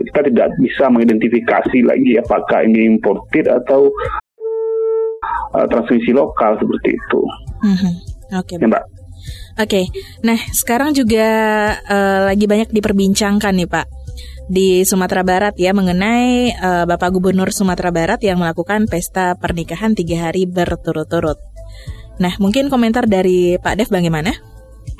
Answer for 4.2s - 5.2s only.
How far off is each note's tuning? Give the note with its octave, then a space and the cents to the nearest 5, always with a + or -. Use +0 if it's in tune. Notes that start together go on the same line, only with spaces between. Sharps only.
A4 +25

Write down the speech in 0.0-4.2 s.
Kita tidak bisa mengidentifikasi lagi apakah ini imported atau